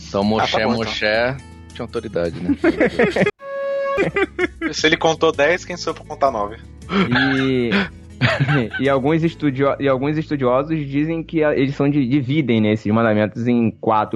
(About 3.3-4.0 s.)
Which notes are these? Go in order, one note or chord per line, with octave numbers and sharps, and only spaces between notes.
C#5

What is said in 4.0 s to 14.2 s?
Se ele contou 10, quem sou eu pra contar 9? E, e, alguns estudio, e alguns estudiosos dizem que eles são de, dividem né, esses mandamentos em quatro.